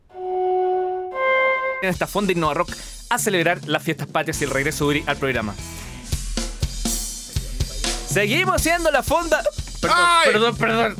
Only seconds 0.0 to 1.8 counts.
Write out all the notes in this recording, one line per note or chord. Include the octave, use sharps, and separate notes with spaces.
F#4
C5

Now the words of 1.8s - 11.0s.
en esta fonda Innova Rock a celebrar las fiestas patrias y el regreso de Uri al programa. Seguimos siendo la fonda. Perdón, ¡Ay! perdón, perdón.